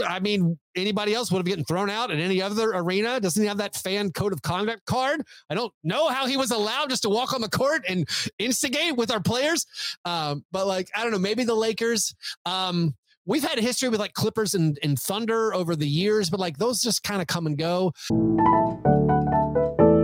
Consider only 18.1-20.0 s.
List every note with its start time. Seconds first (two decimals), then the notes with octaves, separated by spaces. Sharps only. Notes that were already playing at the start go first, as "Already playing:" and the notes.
Already playing: B1 A2 E3 A3
18.38 A5
18.46 B5
18.53 E5 A5
18.85 D2 D3 F#3 A3 D5 F#5
19.08 F#5 B5
19.27 F#5
19.32 E5 A5
19.55 B4 E5
19.79 E2 E3 A3 A4 D5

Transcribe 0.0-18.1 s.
I mean, anybody else would have gotten thrown out in any other arena. Doesn't he have that fan code of conduct card? I don't know how he was allowed just to walk on the court and instigate with our players. Um, but like, I don't know, maybe the Lakers. Um, we've had a history with like Clippers and, and Thunder over the years, but like those just kind of come and go.